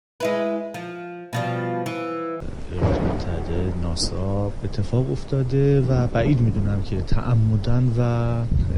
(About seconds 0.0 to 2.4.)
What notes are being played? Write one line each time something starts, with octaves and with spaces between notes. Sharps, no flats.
G#3 E4 B4
F3
B2 F3 G3
E3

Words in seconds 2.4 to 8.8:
ایالات متحده ناسا اتفاق افتاده و بعید می‌دونم که تعمدن و